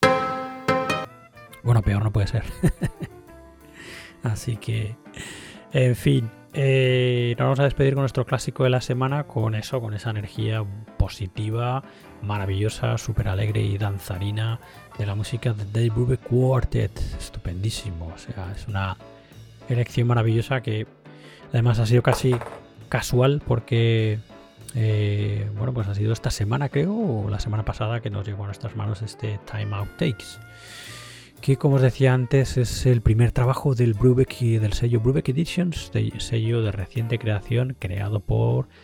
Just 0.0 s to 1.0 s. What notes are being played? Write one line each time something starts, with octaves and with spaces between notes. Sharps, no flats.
C4
C4
D#5